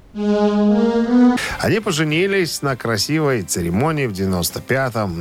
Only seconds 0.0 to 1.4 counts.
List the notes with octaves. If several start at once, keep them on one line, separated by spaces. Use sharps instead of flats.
G#3
A#3
B3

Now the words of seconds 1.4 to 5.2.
Они поженились на красивой церемонии в 95-м.